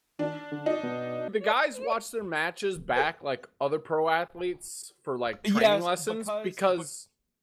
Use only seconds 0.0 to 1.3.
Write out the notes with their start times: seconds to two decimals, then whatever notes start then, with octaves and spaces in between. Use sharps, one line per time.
0.19 D#3 D4
0.51 D3
0.66 D#4
0.83 B2